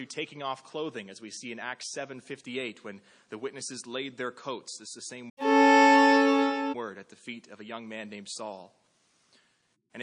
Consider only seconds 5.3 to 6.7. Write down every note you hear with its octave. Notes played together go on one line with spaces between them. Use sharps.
C#4 A4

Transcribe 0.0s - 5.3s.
taking off clothing, as we see in Acts 7:58 when the witnesses laid their coats. This is the same